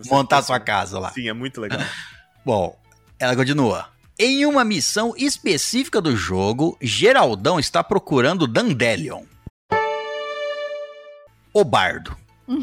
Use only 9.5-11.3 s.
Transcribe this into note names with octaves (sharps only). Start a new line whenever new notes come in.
A4 D5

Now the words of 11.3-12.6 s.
o bardo.